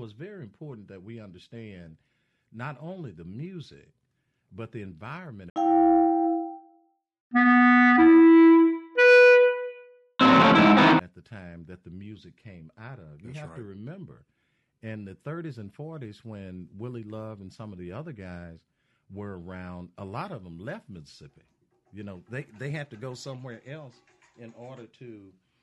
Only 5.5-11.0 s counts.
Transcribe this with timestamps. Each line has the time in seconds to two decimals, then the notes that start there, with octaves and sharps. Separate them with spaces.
5.56 E4 F5 G5
7.34 B3
7.98 E4
8.98 B4
10.21 A#2 F#3 C4
10.39 F3 F#3 A3 C#4
10.55 G#2 E4
10.77 D#3 E3 B3 C4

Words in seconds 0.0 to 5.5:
it's very important that we understand not only the music, but the environment